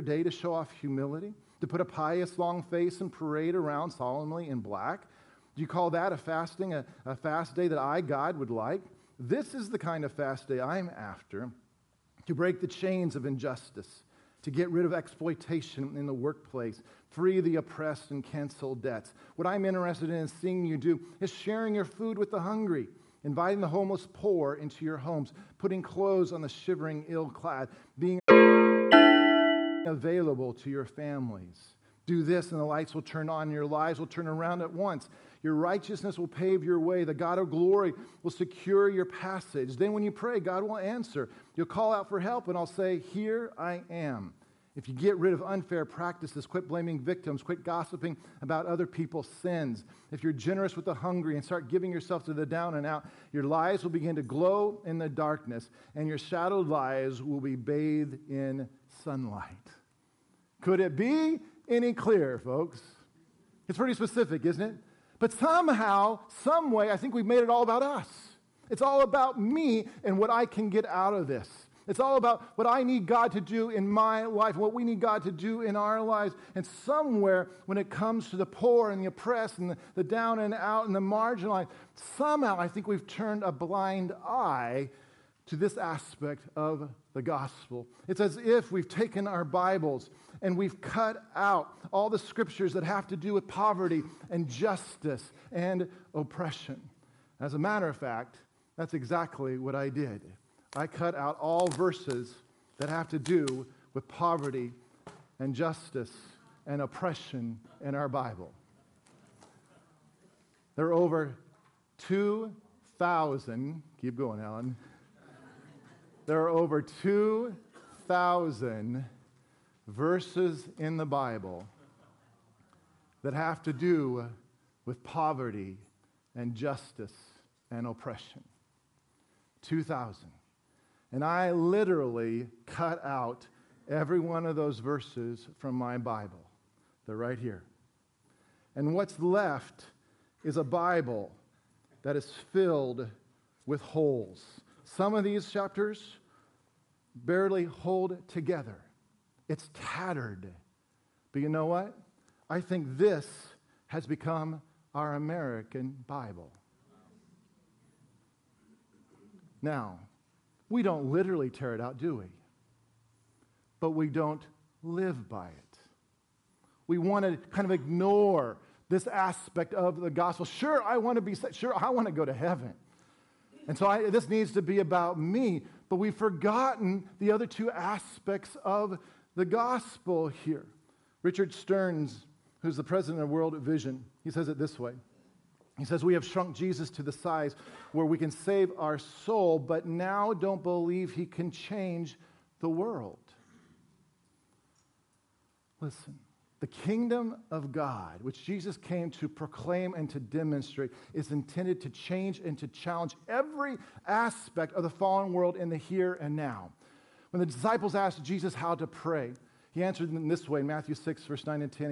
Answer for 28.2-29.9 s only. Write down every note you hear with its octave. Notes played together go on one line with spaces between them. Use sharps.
A3 F4 G#4 A#4 C5
D4 E4 E5 B6 F#7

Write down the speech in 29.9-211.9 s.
available to your families. Do this, and the lights will turn on, and your lives will turn around at once. Your righteousness will pave your way. The God of glory will secure your passage. Then, when you pray, God will answer. You'll call out for help, and I'll say, Here I am. If you get rid of unfair practices, quit blaming victims, quit gossiping about other people's sins, if you're generous with the hungry and start giving yourself to the down and out, your lives will begin to glow in the darkness and your shadowed lives will be bathed in sunlight. Could it be any clearer, folks? It's pretty specific, isn't it? But somehow, some way, I think we've made it all about us. It's all about me and what I can get out of this. It's all about what I need God to do in my life, what we need God to do in our lives. And somewhere, when it comes to the poor and the oppressed and the, the down and out and the marginalized, somehow I think we've turned a blind eye to this aspect of the gospel. It's as if we've taken our Bibles and we've cut out all the scriptures that have to do with poverty and justice and oppression. As a matter of fact, that's exactly what I did. I cut out all verses that have to do with poverty and justice and oppression in our Bible. There are over 2,000, keep going, Alan there are over 2,000 verses in the Bible that have to do with poverty and justice and oppression. 2,000. And I literally cut out every one of those verses from my Bible. They're right here. And what's left is a Bible that is filled with holes. Some of these chapters barely hold together. It's tattered. But you know what? I think this has become our American Bible. Now, we don't literally tear it out, do we? But we don't live by it. We want to kind of ignore this aspect of the gospel. Sure, I want to be, sure, I want to go to heaven. And so I, this needs to be about me, but we've forgotten the other two aspects of the gospel here. Richard Stearns, who's the president of World Vision, he says it this way. He says, We have shrunk Jesus to the size where we can save our soul, but now don't believe he can change the world. Listen, the kingdom of God, which Jesus came to proclaim and to demonstrate, is intended to change and to challenge every aspect of the fallen world in the here and now. When the disciples asked Jesus how to pray, he answered in this way in Matthew 6, verse 9 and 10.